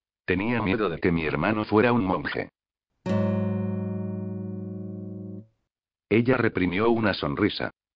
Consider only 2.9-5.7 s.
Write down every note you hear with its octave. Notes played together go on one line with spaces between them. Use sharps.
G#2 F#3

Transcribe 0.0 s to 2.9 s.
Tenía miedo de que mi hermano fuera un monje.